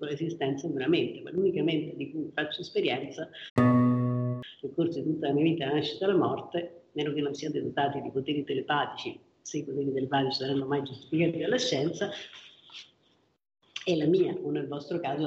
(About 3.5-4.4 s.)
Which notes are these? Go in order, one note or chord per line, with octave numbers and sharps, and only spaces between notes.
B2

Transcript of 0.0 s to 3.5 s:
l'esistenza di una mente, ma l'unica mente di cui faccio esperienza